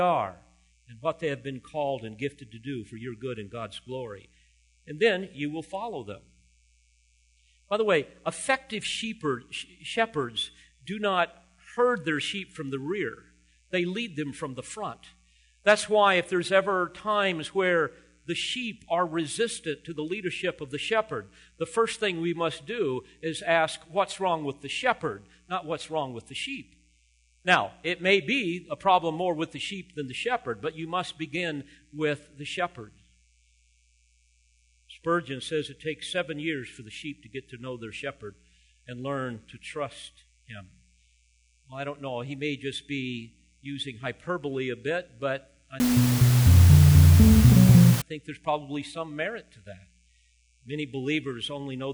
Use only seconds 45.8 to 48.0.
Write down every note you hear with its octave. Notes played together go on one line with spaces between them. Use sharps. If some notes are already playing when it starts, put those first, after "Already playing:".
Already playing: B3
B2
B2
F2
D3
F2
C#2 A3
B2
G#3
F#3
B2
F3